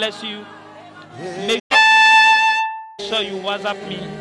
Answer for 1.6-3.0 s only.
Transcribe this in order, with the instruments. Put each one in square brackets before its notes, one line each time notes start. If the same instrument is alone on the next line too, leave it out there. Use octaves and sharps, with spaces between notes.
[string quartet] A5